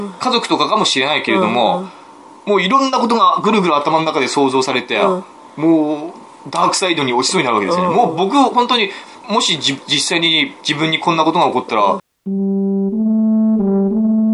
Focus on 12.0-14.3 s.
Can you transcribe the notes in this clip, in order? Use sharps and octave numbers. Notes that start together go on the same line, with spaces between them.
G3
A3
G3
A3